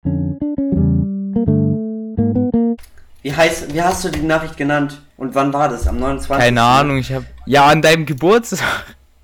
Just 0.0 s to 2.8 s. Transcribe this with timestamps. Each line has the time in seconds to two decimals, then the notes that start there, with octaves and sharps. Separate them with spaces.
0.05 F2 D3 C#4
0.41 D4
0.58 C#4
0.72 F#3
0.76 E2 C#3 G3
1.36 A#3
1.47 G2 D3 A3
2.17 G#2 A#3
2.35 B3
2.54 A#3